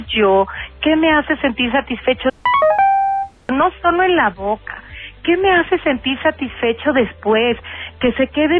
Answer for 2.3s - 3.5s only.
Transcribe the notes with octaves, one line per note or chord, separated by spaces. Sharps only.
B5
C#6
D#5
G#5
G5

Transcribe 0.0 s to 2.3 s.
yo, qué me hace sentir satisfecho,